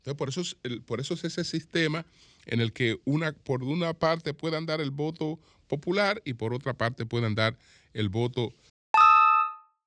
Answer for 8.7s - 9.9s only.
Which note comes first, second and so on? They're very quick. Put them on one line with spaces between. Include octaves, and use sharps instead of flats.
A5 D#6 E6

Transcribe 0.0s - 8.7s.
Entonces, por eso, es, por eso es ese sistema en el que una, por una parte puedan dar el voto popular y por otra parte puedan dar el voto